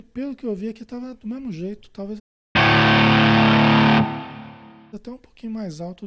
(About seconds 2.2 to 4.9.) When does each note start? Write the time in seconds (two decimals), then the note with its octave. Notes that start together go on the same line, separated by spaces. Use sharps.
2.56 D2 A2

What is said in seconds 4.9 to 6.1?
até um pouquinho mais alto